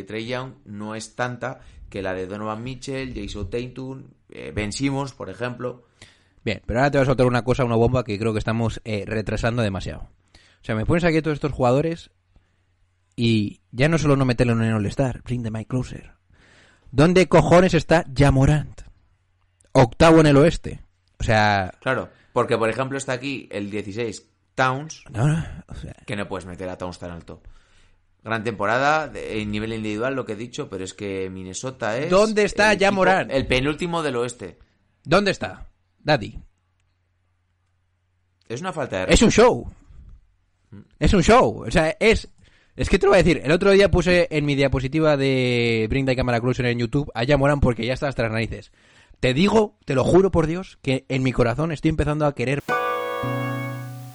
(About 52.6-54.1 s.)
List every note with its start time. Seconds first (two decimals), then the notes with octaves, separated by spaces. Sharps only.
52.68 A2 B4 C#5 F#5 D6
53.23 B2 C#4